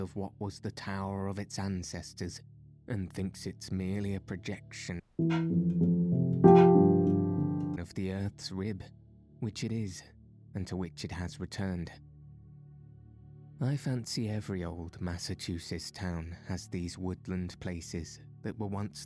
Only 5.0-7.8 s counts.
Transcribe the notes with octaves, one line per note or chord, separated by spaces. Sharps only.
E3
F2
F2
C3
F3 G4
G2
G2
D3